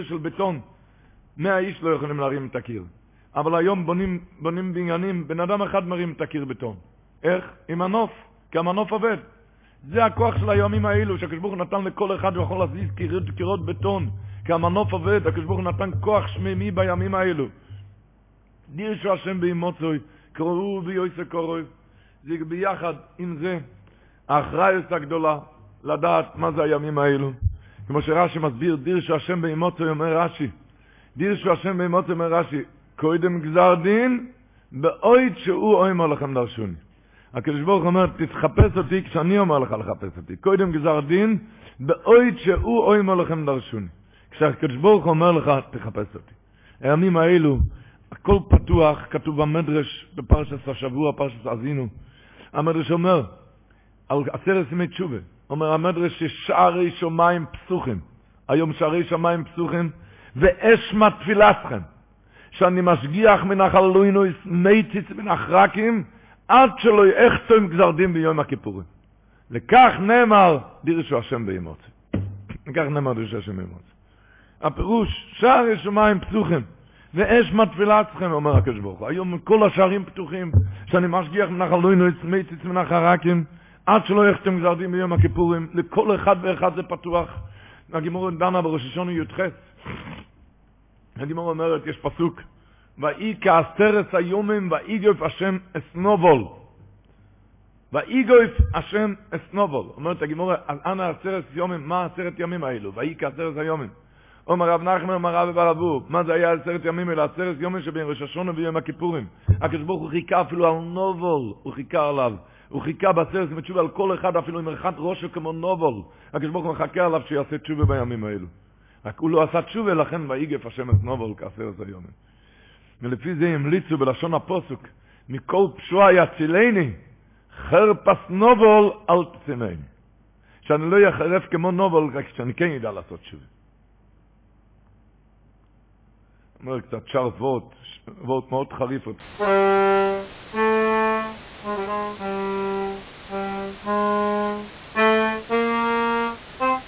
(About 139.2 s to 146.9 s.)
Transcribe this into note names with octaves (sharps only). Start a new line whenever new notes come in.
G#3
G3
A3
G#3
G3
G#3
G3
G3
G#3
A3
A#3
C4